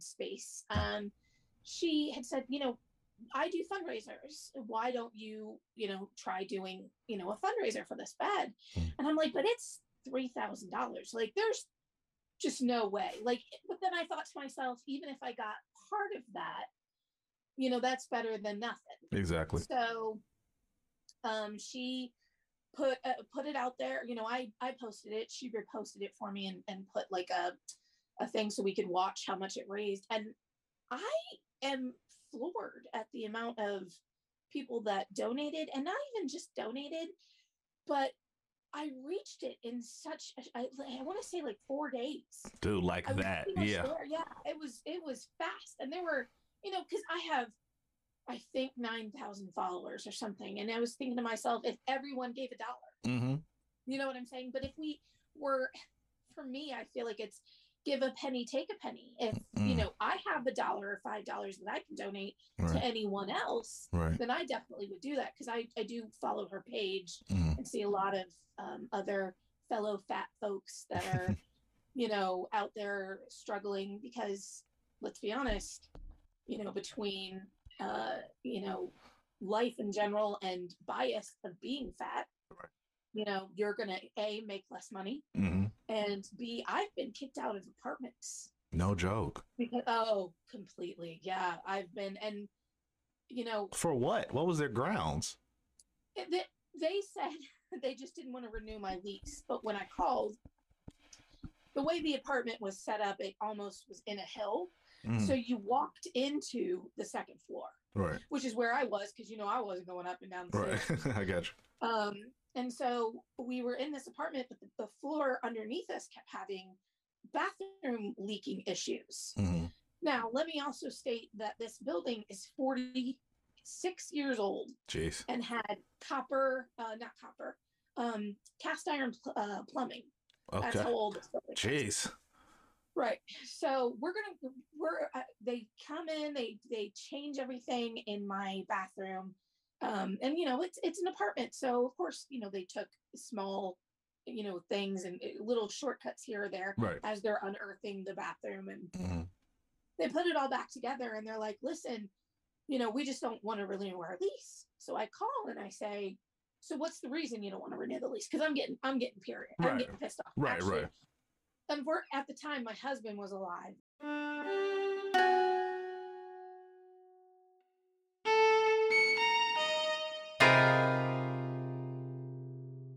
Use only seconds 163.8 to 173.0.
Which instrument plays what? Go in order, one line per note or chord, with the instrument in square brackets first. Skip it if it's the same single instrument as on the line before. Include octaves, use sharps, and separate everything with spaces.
[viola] D4
G4
[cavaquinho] F#4 G#5
[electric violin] A4
C#7
A#5
D#5
[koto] C3 D#4 F4 G#4 A#4 B4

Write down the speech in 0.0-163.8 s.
Space. Um, she had said, you know, I do fundraisers. Why don't you, you know, try doing, you know, a fundraiser for this bed? Mm. And I'm like, but it's three thousand dollars. Like, there's just no way. Like, but then I thought to myself, even if I got part of that, you know, that's better than nothing. Exactly. So, um, she put uh, put it out there. You know, I I posted it. She reposted it for me and and put like a a thing so we could watch how much it raised. And I am floored at the amount of people that donated, and not even just donated, but I reached it in such I want to say like four days. Dude, like that. Yeah. there. Yeah, it was it was fast, and there were you know because I have I think nine thousand followers or something, and I was thinking to myself, if everyone gave a dollar, Mm-hmm. you know what I'm saying? But if we were, for me, I feel like it's give a penny, take a penny. If Mm. you know I have a dollar or five dollars that I can donate to anyone else, Right. then I definitely would do that because I I do follow her page Mm. and see a lot of um, other fellow fat folks that are you know out there struggling because let's be honest, you know between uh, you know life in general and bias of being fat. Right. You know, you're gonna a make less money, hmm and b I've been kicked out of apartments No joke. because oh, completely. Yeah, I've been and you know, For what? What was their grounds? they, they said they just didn't want to renew my lease, but when I called the way the apartment was set up, it almost was in a hill. Mm. So you walked into the second floor, right. which is where I was because you know I wasn't going up and down the stairs. Right. I got you. Um, and so we were in this apartment, but the, the floor underneath us kept having bathroom leaking issues. hmm Now, let me also state that this building is 46 years old Jeez. and had copper, uh, not copper, um, cast iron pl- uh, plumbing. That's Okay. how old this building is. Jeez. Right. So we're gonna we're uh, they come in they they change everything in my bathroom, um, and you know it's it's an apartment, so of course you know they took small, you know things and uh, little shortcuts here or there Right. as they're unearthing the bathroom and hmm they put it all back together and they're like, listen, you know, we just don't want to renew our lease. So I call and I say, so what's the reason you don't want to renew the lease? Because I'm getting, I'm getting period. I'm getting pissed off. Right, right. And for, at the time, my husband was alive